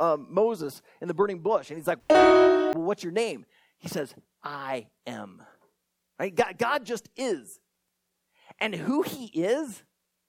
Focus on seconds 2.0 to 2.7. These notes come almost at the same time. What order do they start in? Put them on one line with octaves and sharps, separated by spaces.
D#4 F#4 E4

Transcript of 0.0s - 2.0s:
um, Moses in the burning bush, and he's like,